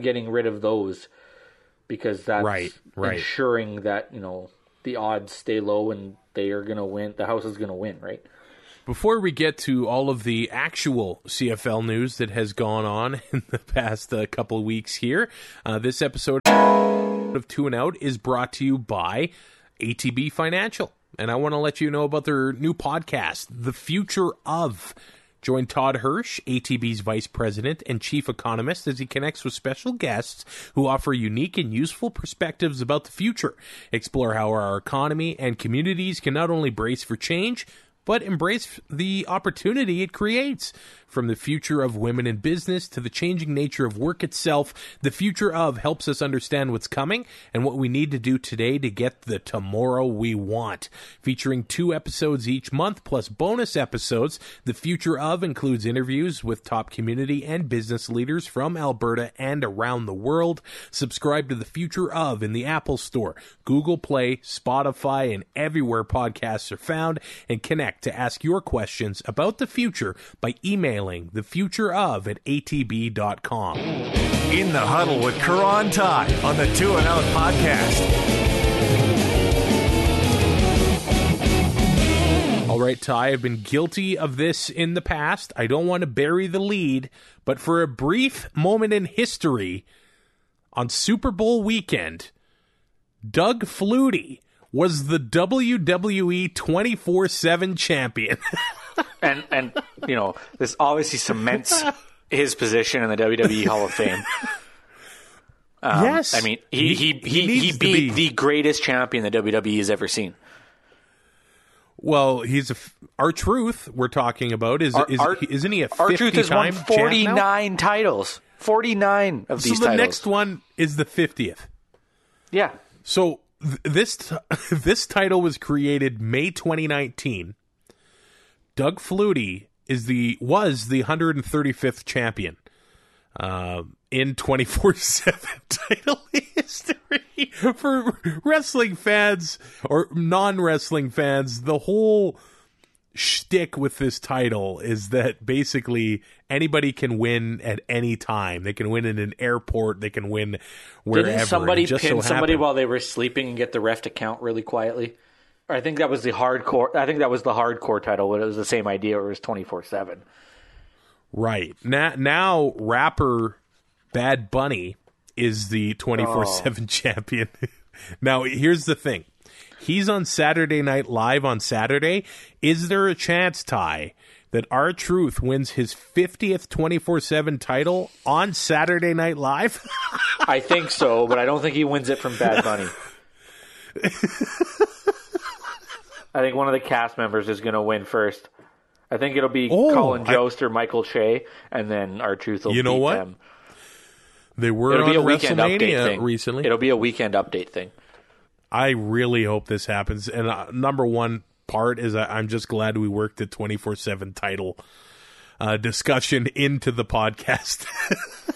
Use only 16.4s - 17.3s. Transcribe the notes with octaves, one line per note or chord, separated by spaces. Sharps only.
G#3 A#3 B3 C#4 E4 A4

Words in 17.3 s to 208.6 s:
of Two and Out is brought to you by ATB Financial. And I want to let you know about their new podcast, The Future of. Join Todd Hirsch, ATB's vice president and chief economist, as he connects with special guests who offer unique and useful perspectives about the future. Explore how our economy and communities can not only brace for change, but embrace the opportunity it creates. From the future of women in business to the changing nature of work itself, the future of helps us understand what's coming and what we need to do today to get the tomorrow we want. Featuring two episodes each month plus bonus episodes, the future of includes interviews with top community and business leaders from Alberta and around the world. Subscribe to the future of in the Apple Store, Google Play, Spotify, and everywhere podcasts are found and connect to ask your questions about the future by emailing thefutureof at atb.com. In the huddle with Karan Ty on the Two and Out podcast. All right, Ty, I've been guilty of this in the past. I don't want to bury the lead, but for a brief moment in history, on Super Bowl weekend, Doug Flutie was the WWE 24 7 champion. and and you know this obviously cements his position in the WWE Hall of Fame. Um, yes. I mean he he he, he, to beat be. the greatest champion the WWE has ever seen. Well, he's a f- R-Truth. We're talking about is Our- is our- isn't he a R-Truth has won 50-time champ now? forty nine titles. Forty nine of So these So the titles. next one is the fiftieth. yeah. So th- this t- this title was created May 2019. Doug Flutie is the was the 135th champion uh, in 24/7 title history for wrestling fans or non-wrestling fans. The whole shtick with this title is that basically anybody can win at any time. They can win in an airport. They can win wherever. Didn't somebody pin so somebody happened- while they were sleeping and get the ref to count really quietly? I think that was the hardcore. I think that was the hardcore title, but it was the same idea. It was twenty four seven. Right. Now, now rapper Bad Bunny is the 24 7 champion. now, here's the thing he's on Saturday Night Live on Saturday. Is there a chance, Ty, that R-Truth wins his 50th 24 7 title on Saturday Night Live? I think so, but I don't think he wins it from Bad Bunny. I think one of the cast members is going to win first. I think it'll be Oh, Colin I- Jost or Michael Che, and then R-Truth will You know beat what? them. they were It'll on be a weekend update thing. recently. It'll be a weekend update thing. I really hope this happens. And uh, number one part is I, I'm just glad we worked the 24 7 title uh, discussion into the podcast.